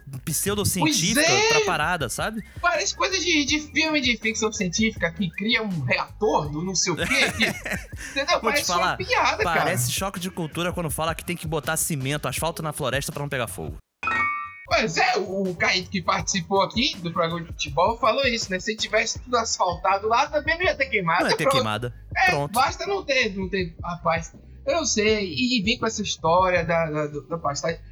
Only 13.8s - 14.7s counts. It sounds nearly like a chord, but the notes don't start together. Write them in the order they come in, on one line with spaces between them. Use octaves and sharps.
D#7 E6 A#6 C#7 D6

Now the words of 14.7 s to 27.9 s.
cara. Pois é, o Kaique que participou aqui do programa de futebol falou isso, né? Se tivesse tudo asfaltado lá, também não ia ter queimado. Não ia ter Pronto. queimada. É, Pronto. basta não ter, não ter, rapaz. Eu não sei, e vem com essa história da, da, da pastagem.